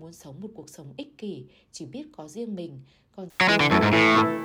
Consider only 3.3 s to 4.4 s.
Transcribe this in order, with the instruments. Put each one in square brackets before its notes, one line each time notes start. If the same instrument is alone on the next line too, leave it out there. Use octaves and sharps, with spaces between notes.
[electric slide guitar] F#3
[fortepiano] E3 [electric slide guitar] G#3
[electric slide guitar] D3
[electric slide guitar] F#2 [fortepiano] A3 E4 A4
[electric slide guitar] G#2
[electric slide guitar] A2 [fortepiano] E3
[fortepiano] A3 E4 A4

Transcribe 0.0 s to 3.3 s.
muốn sống một cuộc sống ích kỷ, chỉ biết có riêng mình, con